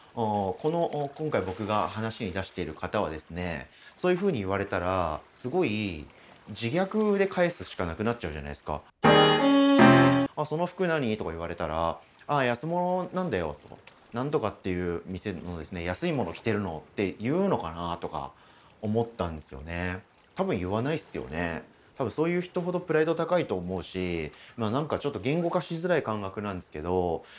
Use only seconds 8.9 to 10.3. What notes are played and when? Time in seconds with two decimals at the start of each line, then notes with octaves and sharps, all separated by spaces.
9.04 D#2 D#3 G3 C4 D#4 G#4
9.41 C#4
9.79 F2 C3 F3 C4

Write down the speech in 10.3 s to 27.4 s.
あ、その服何？とか言われたら、あ、安物なんだよと。なんとかっていう店のですね、安いもの着てるのって言うのかな？とか思ったんですよね。多分言わないっすよね。多分そういう人ほどプライド高いと思うし、まあなんかちょっと言語化しづらい感覚なんですけど、